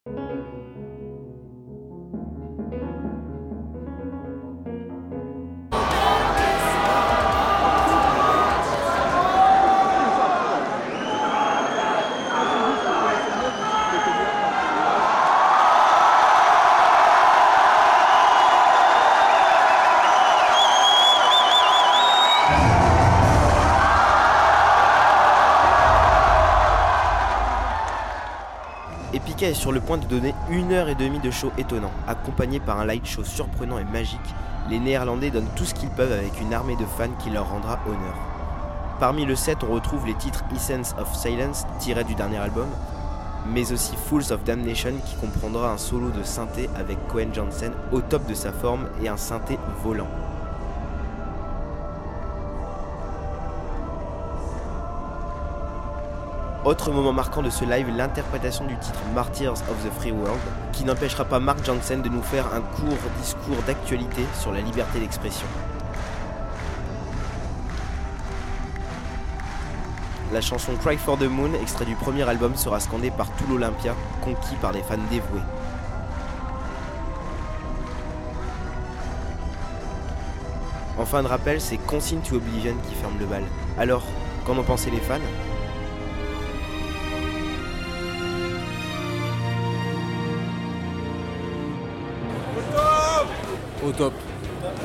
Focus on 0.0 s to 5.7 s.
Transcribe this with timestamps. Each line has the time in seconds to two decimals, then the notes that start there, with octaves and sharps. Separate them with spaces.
0.06 C#2 B3
0.17 C#4
0.29 B2 B3
0.52 B2
0.75 C#2
0.98 C#2
1.22 B2
1.45 B2
1.67 C#2
1.91 F3
2.14 D#2
2.36 C#3
2.59 D#2
2.72 B3
2.82 F3 C#4
3.04 D#2
3.28 C#3
3.51 D#2
3.74 F3 B3
3.86 C#4
3.97 F2 B3
4.12 C#4
4.19 C#3
4.24 B3
4.43 F2
4.65 F3 A#3
4.89 F2
5.11 C#3 B3
5.34 F2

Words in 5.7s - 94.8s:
Est sur le point de donner une heure et demie de show étonnant, accompagné par un light show surprenant et magique. Les Néerlandais donnent tout ce qu'ils peuvent avec une armée de fans qui leur rendra honneur. Parmi le set, on retrouve les titres Essence of Silence tirés du dernier album, mais aussi Fools of Damnation qui comprendra un solo de synthé avec Cohen Jansen au top de sa forme et un synthé volant. Autre moment marquant de ce live, l'interprétation du titre Martyrs of the Free World, qui n'empêchera pas Mark Jansen de nous faire un court discours d'actualité sur la liberté d'expression. La chanson Cry for the Moon, extrait du premier album, sera scandée par tout l'Olympia, conquis par des fans dévoués. En fin de rappel, c'est Consigne to Oblivion qui ferme le bal. Alors, qu'en ont pensé les fans? Au top.